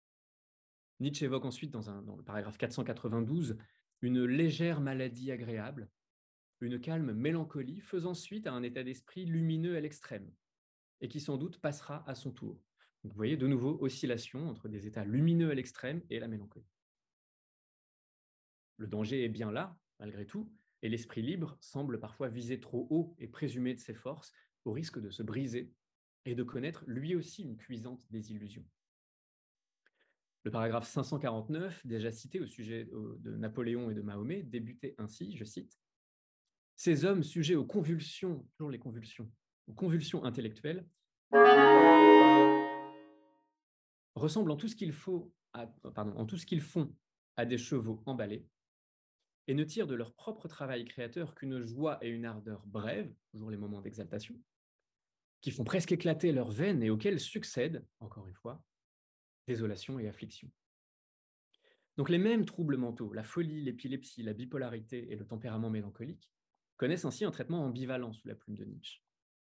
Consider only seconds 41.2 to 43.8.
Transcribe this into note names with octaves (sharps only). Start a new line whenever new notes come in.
C#3 A#3
B3
C#3 C#4
D#4
E3
E2
C#3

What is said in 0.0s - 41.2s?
Nietzsche évoque ensuite dans, dans le paragraphe 492 une légère maladie agréable, une calme mélancolie faisant suite à un état d'esprit lumineux à l'extrême, et qui sans doute passera à son tour. Vous voyez de nouveau oscillation entre des états lumineux à l'extrême et la mélancolie. Le danger est bien là, malgré tout, et l'esprit libre semble parfois viser trop haut et présumer de ses forces au risque de se briser et de connaître lui aussi une cuisante désillusion. Le paragraphe 549, déjà cité au sujet de Napoléon et de Mahomet, débutait ainsi, je cite, Ces hommes sujets aux convulsions, toujours les convulsions, aux convulsions intellectuelles,